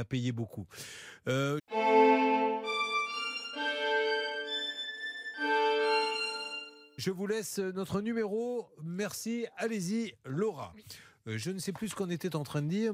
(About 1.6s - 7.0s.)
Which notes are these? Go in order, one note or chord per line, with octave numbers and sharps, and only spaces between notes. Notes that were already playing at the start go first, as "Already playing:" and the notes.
A3 C4 A4
D6
F6
D4 A4 G6
G6
A6
A6
D4 A4 G6
F6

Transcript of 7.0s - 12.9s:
je vous laisse notre numéro. Merci. Allez-y, Laura. Euh, Je ne sais plus ce qu'on était en train de dire,